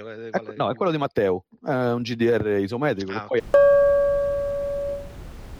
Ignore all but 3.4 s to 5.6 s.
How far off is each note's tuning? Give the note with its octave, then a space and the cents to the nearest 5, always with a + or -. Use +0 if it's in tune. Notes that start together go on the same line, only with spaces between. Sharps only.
C#5 +35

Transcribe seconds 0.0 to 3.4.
Qual è- Ecco, no, è quello di Matteo, è un GDR isometrico Ah, che poi